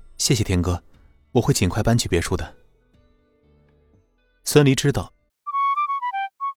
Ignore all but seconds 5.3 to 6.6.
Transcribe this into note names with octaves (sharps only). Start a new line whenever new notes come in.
D6
C#6
D6
C#6
B5
G5
C#6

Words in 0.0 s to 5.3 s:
谢谢天哥，我会尽快搬去别墅的。孙离知道